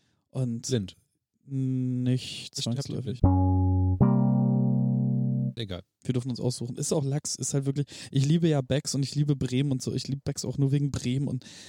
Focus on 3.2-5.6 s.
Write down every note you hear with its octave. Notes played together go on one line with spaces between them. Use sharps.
F#2 C#4
C3 G3 A#3